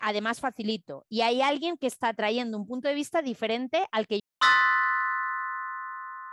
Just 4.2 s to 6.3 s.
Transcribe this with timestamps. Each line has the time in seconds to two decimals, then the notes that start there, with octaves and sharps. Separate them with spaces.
4.41 C6 D#6 E6 F#6 A6 B6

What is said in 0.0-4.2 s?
además facilito. Y hay alguien que está trayendo un punto de vista diferente al que